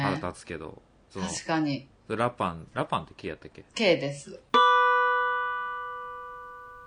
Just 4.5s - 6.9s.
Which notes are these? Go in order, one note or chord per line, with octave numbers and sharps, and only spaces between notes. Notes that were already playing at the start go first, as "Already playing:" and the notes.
B4 D6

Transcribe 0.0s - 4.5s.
腹立つけど。確かに。ラパン、ラパンって K やったっけ？K です。